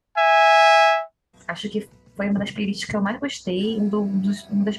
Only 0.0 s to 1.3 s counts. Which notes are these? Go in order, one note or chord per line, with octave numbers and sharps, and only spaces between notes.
E5 G#5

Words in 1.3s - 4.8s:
Acho que foi uma das playlists que eu mais gostei, um, do, dos, uma das